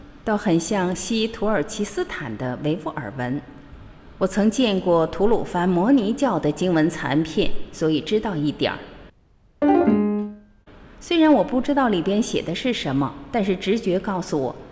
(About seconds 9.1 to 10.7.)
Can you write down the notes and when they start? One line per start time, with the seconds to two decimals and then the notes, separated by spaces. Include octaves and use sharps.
9.62 D4
9.68 G4
9.74 F4
9.81 D4
9.87 G#3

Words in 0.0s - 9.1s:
倒很像西土耳其斯坦的维吾尔文。我曾见过吐鲁番摩尼教的经文残片，所以知道一点儿。